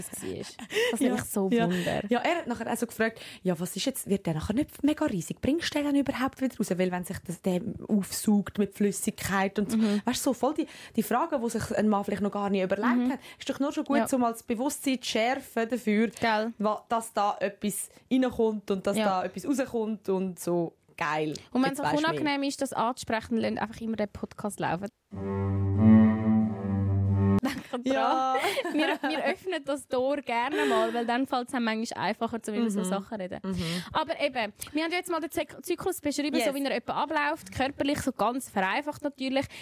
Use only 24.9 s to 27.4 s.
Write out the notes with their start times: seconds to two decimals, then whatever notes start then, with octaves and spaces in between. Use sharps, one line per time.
25.15 G2
25.79 A2
26.44 G2
27.08 G2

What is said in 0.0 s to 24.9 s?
wie es war. Das ist nämlich so ja. Wunder. Ja, er hat nachher auch so gefragt, ja, was ist jetzt, wird der nachher nicht mega riesig? Bringst du den dann überhaupt wieder raus? Weil wenn sich das, der aufsaugt mit Flüssigkeit und so, Mhm. weißt du, so voll die, die Fragen, die sich ein Mann vielleicht noch gar nicht überlegt hat, ist doch nur schon gut, Mhm. Ja. um als Bewusstsein zu schärfen dafür, Gell. wa- dass da etwas reinkommt und dass Ja. da etwas rauskommt und so geil. Und wenn es auch unangenehm ist, das anzusprechen, lasst einfach immer den Podcast laufen.